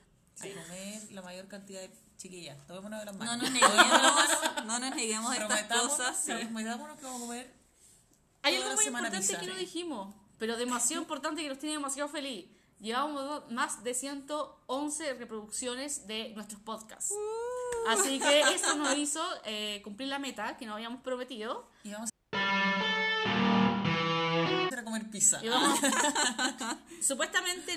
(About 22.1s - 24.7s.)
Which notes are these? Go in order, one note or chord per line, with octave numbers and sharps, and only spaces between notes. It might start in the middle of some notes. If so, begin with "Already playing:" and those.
D5 B5
A4
A#2 G3
E3
F#4